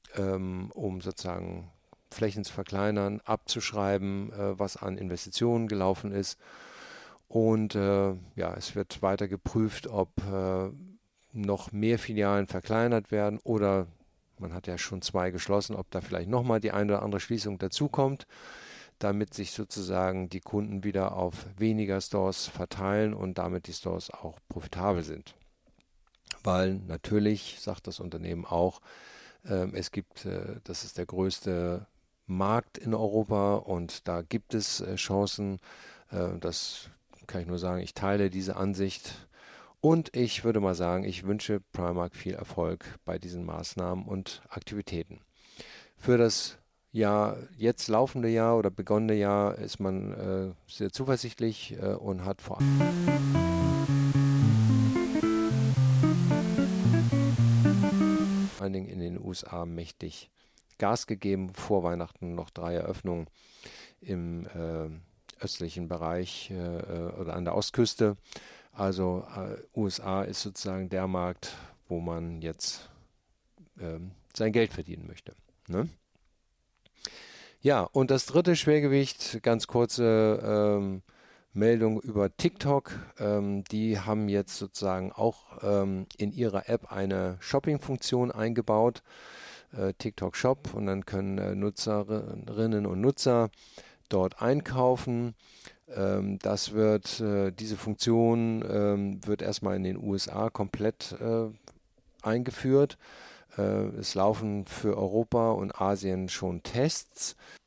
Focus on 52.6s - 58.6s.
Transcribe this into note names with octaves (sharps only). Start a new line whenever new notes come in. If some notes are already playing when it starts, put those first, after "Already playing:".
Already playing: C#3
F3 D4
C#3 D4
F2 E4
C#3
C#3
C#3
A2
C4
A3 F4
D#4
A3 E4
C3
C3
F3 D#4
A3 D4
F#3 C#4
A#2
E4
A#2 C#4
A#2
G3 D4
D4
G3
D#4
G3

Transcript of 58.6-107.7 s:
allen Dingen in den USA mächtig Gas gegeben. Vor Weihnachten noch drei Eröffnungen im östlichen Bereich äh, äh, oder an der Ostküste. Also äh, USA ist sozusagen der Markt, wo man jetzt ähm, sein Geld verdienen möchte. Ne? Ja, und das dritte Schwergewicht, ganz kurze ähm, Meldung über TikTok. Ähm, die haben jetzt sozusagen auch ähm, in ihrer App eine Shopping-Funktion eingebaut, äh, TikTok Shop, und dann können äh, Nutzerinnen und Nutzer dort einkaufen. Ähm, das wird, äh, diese Funktion ähm, wird erstmal in den USA komplett äh, eingeführt. Äh, es laufen für Europa und Asien schon Tests.